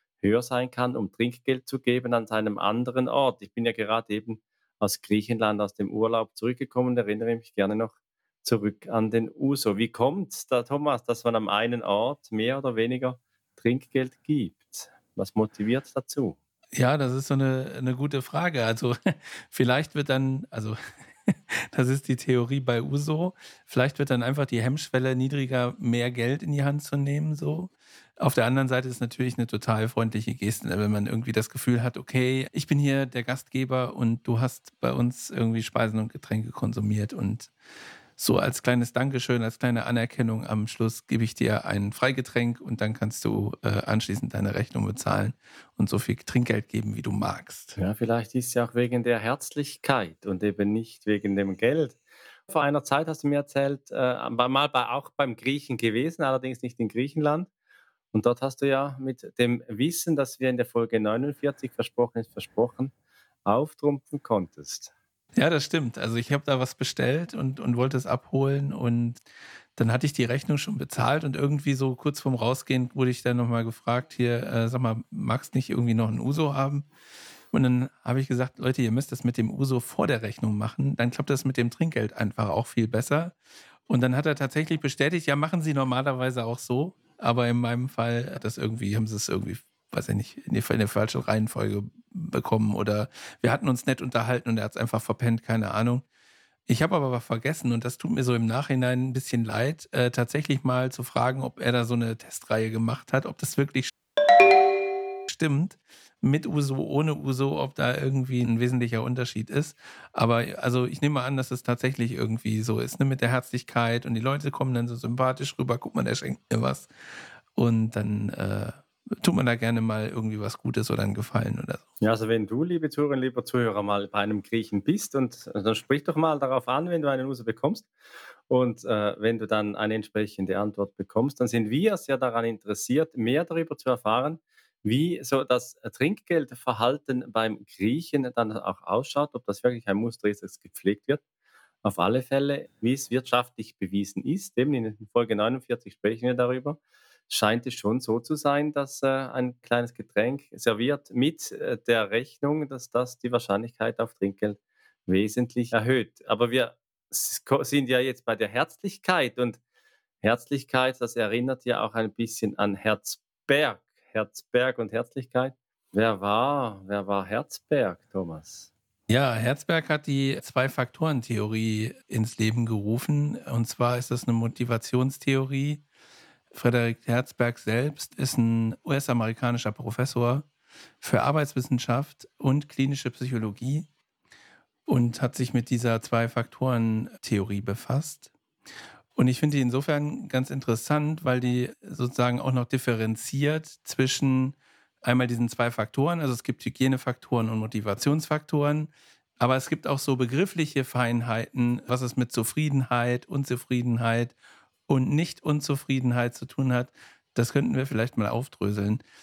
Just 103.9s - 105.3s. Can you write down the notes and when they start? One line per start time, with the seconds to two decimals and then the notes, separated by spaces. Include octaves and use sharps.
104.17 D5
104.29 F5
104.40 G4
104.51 F#5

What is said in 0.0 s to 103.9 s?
höher sein kann, um Trinkgeld zu geben an seinem anderen Ort? Ich bin ja gerade eben aus Griechenland, aus dem Urlaub zurückgekommen, erinnere mich gerne noch zurück an den Uso. Wie kommt es da, Thomas, dass man am einen Ort mehr oder weniger Trinkgeld gibt? Was motiviert dazu? Ja, das ist so eine, eine gute Frage. Also vielleicht wird dann, also das ist die Theorie bei Uso, vielleicht wird dann einfach die Hemmschwelle niedriger, mehr Geld in die Hand zu nehmen, so. Auf der anderen Seite ist natürlich eine total freundliche Geste, wenn man irgendwie das Gefühl hat, okay, ich bin hier der Gastgeber und du hast bei uns irgendwie Speisen und Getränke konsumiert und so als kleines Dankeschön, als kleine Anerkennung am Schluss gebe ich dir ein Freigetränk und dann kannst du äh, anschließend deine Rechnung bezahlen und so viel Trinkgeld geben, wie du magst. Ja, vielleicht ist es ja auch wegen der Herzlichkeit und eben nicht wegen dem Geld. Vor einer Zeit hast du mir erzählt, äh, mal bei, auch beim Griechen gewesen, allerdings nicht in Griechenland. Und dort hast du ja mit dem Wissen, das wir in der Folge 49 versprochen ist, versprochen, auftrumpfen konntest. Ja, das stimmt. Also ich habe da was bestellt und, und wollte es abholen und dann hatte ich die Rechnung schon bezahlt und irgendwie so kurz vorm Rausgehen wurde ich dann nochmal gefragt, hier, äh, sag mal, magst nicht irgendwie noch ein Uso haben? Und dann habe ich gesagt, Leute, ihr müsst das mit dem Uso vor der Rechnung machen. Dann klappt das mit dem Trinkgeld einfach auch viel besser. Und dann hat er tatsächlich bestätigt, ja, machen Sie normalerweise auch so. Aber in meinem Fall das irgendwie, haben sie es irgendwie weiß ich nicht, in die falsche Reihenfolge bekommen oder wir hatten uns nett unterhalten und er hat es einfach verpennt, keine Ahnung. Ich habe aber vergessen, und das tut mir so im Nachhinein ein bisschen leid, äh, tatsächlich mal zu fragen, ob er da so eine Testreihe gemacht hat, ob das wirklich